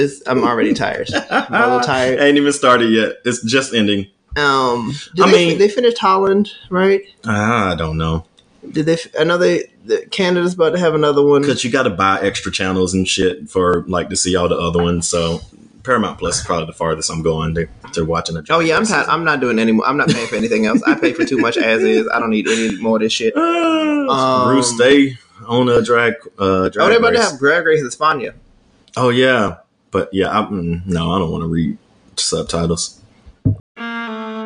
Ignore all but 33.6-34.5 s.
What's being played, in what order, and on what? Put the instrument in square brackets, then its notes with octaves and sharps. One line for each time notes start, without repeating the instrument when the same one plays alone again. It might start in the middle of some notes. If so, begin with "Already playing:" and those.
[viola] A#3
A3